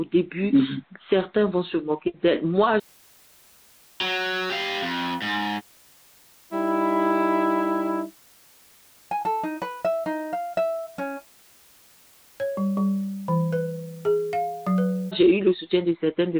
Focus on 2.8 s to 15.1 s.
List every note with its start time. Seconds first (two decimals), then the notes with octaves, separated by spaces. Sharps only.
4.01 F#3
4.50 G4 F5
4.82 F2
5.22 G#2
6.53 G3 D#4 E4
9.11 G#5
9.25 A4
9.43 D#4
9.62 B4
9.85 E5
10.06 D#4
10.33 F5
10.57 E5
10.98 C#4
12.40 C#5
12.57 G3
12.77 G3
13.28 E3
13.53 B4
14.05 G#4
14.33 F5
14.67 F#3
14.78 B4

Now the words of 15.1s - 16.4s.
j'ai eu le soutien de certaines de